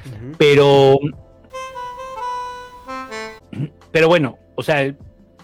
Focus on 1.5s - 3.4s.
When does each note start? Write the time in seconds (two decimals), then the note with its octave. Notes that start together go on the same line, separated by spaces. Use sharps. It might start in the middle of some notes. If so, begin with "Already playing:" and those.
1.53 C5
1.75 B4
1.98 C5
2.16 A4
2.20 B4
2.87 C4
3.10 A3